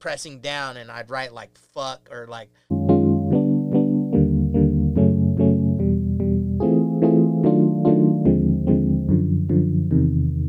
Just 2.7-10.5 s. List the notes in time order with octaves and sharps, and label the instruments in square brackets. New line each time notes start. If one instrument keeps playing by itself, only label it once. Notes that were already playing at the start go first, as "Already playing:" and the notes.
Already playing: [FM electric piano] F#2 D#3 G#3 C#4 F4
F#2 D#3 G#3 C#4 F4
D3 G3 B3 D4
D3 G3 B3 D4
D#2 D3 G3 A#3
D#2 D3 G3 A#3
F#2 C#3 F#3 A3 C#4
F#2 C#3 F#3 A3 C#4
E2 B2 G3
E2 B2 G3
E3 A3 C4 F4 G#4
E3 A3 C4 F4 G#4
D#3 F#3 A3 D4 F4
D#3 F#3 A3 D4 F4
D#2 D3 F3 G#3 C4
D#2 D3 F3 G#3 C4
F#2 D3 F3
F#2 D3 F3
E2 C3 D#3